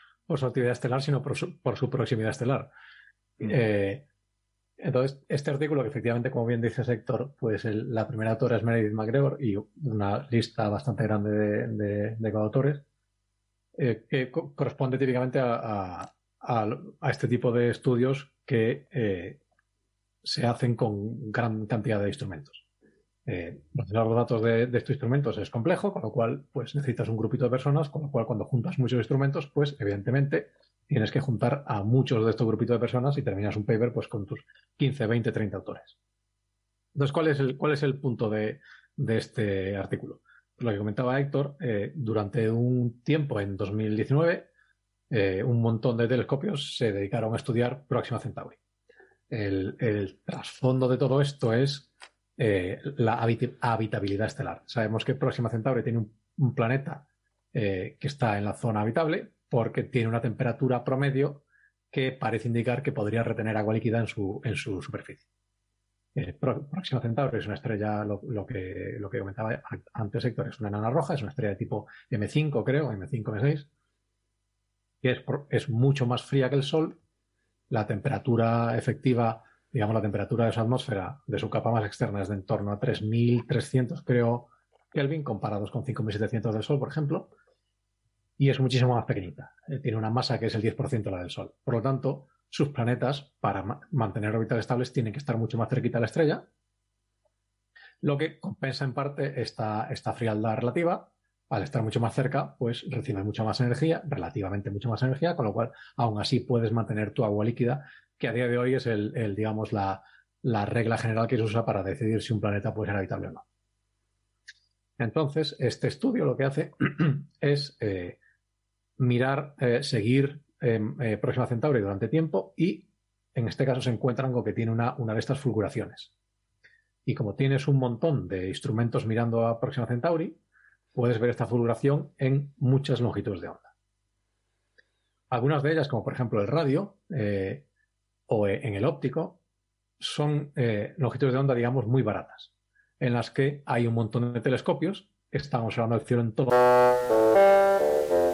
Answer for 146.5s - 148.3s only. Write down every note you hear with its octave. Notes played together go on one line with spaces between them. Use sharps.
B2
A2
G3
D2
F2